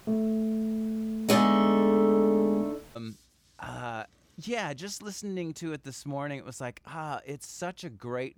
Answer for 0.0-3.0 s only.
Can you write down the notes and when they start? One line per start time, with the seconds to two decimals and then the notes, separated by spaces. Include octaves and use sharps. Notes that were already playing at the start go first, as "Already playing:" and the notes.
0.07 A3
1.29 D3 G#3 A3 B3 D#4 G#4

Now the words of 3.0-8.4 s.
um, uh, yeah, just listening to it this morning, it was like, ah, it's such a great